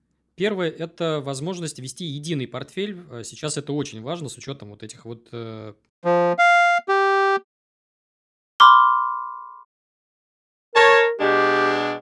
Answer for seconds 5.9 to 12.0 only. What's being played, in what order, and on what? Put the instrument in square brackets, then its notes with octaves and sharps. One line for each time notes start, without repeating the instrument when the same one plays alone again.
[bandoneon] F3
F5
G4
[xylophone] B5 C6 D6 F6 G7
[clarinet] A#4 [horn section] C#5 A5
[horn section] B2 G#3 D4 [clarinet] G4